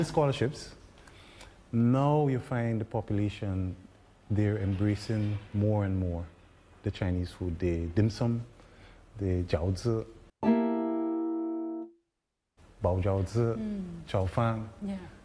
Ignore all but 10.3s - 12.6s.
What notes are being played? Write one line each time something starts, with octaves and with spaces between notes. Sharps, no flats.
A#3 E4 G4 A5